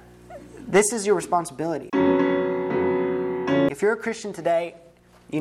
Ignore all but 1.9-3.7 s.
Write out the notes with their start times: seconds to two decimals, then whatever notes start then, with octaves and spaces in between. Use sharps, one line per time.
1.93 F2 C#3 F#3 C#4
2.06 B3
2.19 C#4
2.70 F2 C#3 F#3 B3
3.47 D3 F3 C#4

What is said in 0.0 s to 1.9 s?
this is your responsibility.